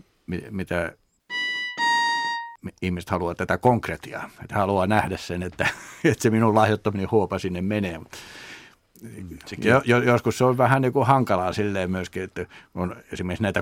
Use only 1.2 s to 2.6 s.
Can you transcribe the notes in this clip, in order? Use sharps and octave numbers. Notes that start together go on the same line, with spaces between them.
B5
A#5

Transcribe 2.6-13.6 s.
ihmiset haluaa tätä konkretiaa. Että haluaa nähdä sen, että, että se minun lahjoittaminen huopa sinne menee. Jo, jo, joskus se on vähän niin kuin hankalaa silleen myöskin, että on esimerkiksi näitä